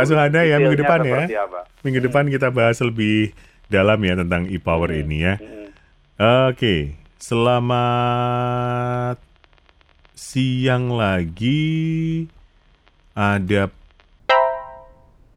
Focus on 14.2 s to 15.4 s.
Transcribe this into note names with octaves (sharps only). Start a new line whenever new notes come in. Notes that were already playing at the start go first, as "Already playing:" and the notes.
C5 E5 G5 A#5 B5